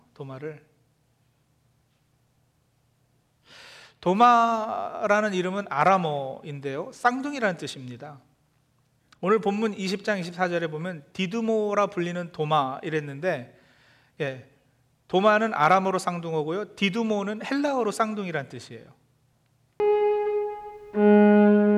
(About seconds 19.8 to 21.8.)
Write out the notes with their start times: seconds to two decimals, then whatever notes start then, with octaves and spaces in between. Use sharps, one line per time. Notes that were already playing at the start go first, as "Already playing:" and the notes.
Already playing: G#4
20.96 G#3